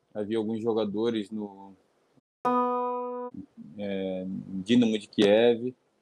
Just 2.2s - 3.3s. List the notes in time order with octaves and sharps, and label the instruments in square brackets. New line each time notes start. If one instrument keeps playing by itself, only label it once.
[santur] B3